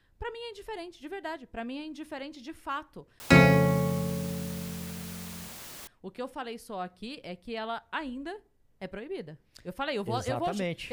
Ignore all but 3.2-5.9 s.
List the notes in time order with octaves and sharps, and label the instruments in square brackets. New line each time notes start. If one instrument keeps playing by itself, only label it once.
[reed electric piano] F2 F3 A3 [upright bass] C#3 C4 [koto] C#4